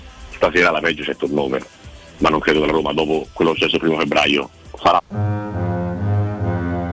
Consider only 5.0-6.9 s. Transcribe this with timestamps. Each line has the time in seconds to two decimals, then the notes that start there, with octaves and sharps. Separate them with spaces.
5.11 G#2
5.54 F2
5.98 G#2
6.42 F2